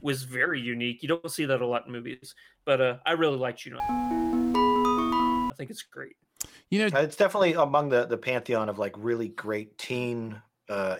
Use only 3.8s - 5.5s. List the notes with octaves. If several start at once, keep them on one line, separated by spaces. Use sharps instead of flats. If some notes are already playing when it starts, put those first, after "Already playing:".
Already playing: G#5
B3
E4
B3
G#4 B5
B3
D#6
E4 C#6
B5
B3